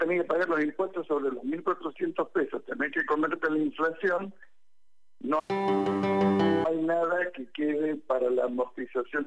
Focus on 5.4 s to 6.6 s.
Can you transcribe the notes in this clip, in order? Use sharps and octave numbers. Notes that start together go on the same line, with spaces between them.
G3
G2
G2
G3
G2
E3